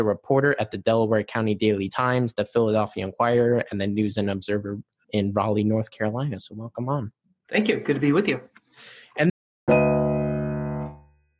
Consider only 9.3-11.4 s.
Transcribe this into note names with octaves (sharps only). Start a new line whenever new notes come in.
D2 B4 D#5 D#7